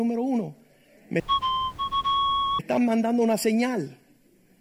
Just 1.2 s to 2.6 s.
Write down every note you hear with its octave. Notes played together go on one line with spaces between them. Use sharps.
C#6
C6
C#6
C#6
C#6